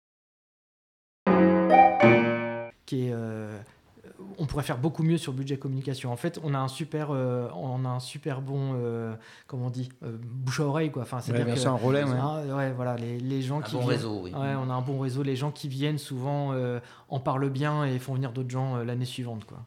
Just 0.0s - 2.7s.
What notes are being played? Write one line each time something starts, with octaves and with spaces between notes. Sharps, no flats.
F#2 E4 G#4 C5
D#5 F#5 G5
A#2 D5 C#7 D7